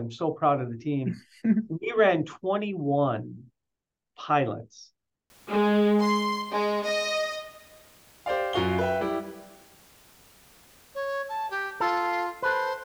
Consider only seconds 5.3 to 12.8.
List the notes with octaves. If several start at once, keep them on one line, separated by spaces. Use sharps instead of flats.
G#3
C6
G#3
D#5
G4 C5 D5 F5
F#2 F4 F#4 F5 G7
B4 E5 G5
G3 E4 G4
C#5
A5
G4
F4 A4
A4 B4 C5